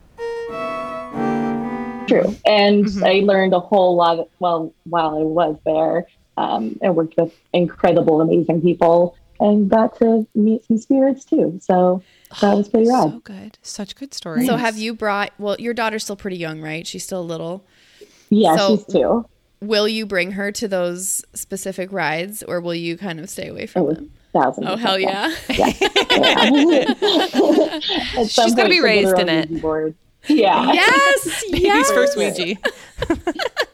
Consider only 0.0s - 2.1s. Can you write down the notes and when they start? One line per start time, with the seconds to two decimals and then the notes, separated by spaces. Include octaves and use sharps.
0.19 A#4
0.50 B3 E5 C#6
1.13 D3 E3 A#3 G4
1.59 B3 G4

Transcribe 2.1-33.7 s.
true. And Mhm. I learned a whole lot, well, while I was there, um, and worked with incredible, amazing people and got to meet some spirits too. So that was pretty rad. So good, such good stories. So have you brought? Well, your daughter's still pretty young, right? She's still little. Yeah, So- she's two. Will you bring her to those specific rides, or will you kind of stay away from Oh, them? thousand. Oh hell yeah! yeah. Yeah. She's gonna be raised in it. Board. Yeah. yes, Baby's yes. first Ouija.